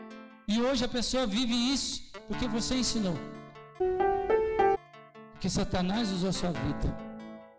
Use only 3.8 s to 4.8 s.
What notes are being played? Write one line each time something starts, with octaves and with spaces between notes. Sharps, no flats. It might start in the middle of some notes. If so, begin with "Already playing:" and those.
Already playing: F#4
G4
A4
G4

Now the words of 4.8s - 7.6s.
Que Satanás usou sua vida